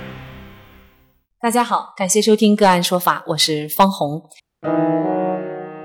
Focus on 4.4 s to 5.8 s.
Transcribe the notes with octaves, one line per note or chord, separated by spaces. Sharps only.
D#3 E3 D#4
F#3